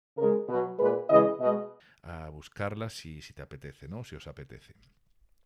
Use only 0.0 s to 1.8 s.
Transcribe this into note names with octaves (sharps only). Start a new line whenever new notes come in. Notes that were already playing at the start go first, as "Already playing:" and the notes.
C#3 G#3 A#4
B2 F#3 B4
A#2 G#3 B4
C#3 E3 G#3 D#5
B2 G#3 D#5